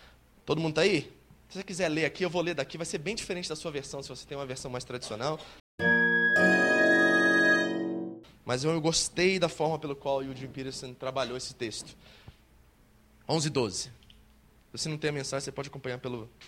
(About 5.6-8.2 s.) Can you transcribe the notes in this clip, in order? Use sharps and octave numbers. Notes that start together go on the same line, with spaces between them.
F3 A#3 D5 G#6
A#2 C#3 F#3 C4 E4 D#5